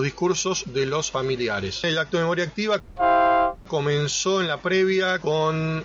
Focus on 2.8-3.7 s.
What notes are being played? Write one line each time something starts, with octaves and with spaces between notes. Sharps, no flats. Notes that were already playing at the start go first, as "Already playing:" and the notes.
E4 G4 C5 F5